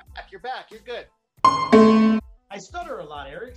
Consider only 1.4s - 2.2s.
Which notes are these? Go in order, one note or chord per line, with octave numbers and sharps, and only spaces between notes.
C6
A3